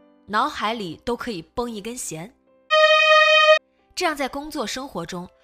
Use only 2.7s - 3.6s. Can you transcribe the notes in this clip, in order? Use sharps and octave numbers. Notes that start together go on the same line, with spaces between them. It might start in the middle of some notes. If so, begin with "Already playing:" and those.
Already playing: D#5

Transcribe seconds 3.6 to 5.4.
这样在工作生活中，